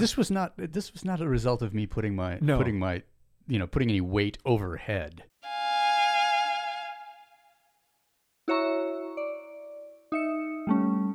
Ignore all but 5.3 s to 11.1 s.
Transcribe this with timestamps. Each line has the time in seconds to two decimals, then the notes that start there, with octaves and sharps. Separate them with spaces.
5.48 F5 G#5
8.48 E4 F#4 C#5 E5 A#5 C#6
9.17 D5
10.12 D#4 E5 C#7
10.67 G3 A3 C#4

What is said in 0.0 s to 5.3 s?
this was not. This was not a result of me putting my No. putting my you know putting any weight overhead.